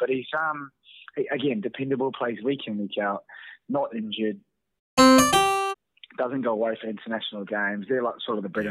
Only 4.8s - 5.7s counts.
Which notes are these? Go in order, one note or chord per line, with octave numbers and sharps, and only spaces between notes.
C4
D5
G4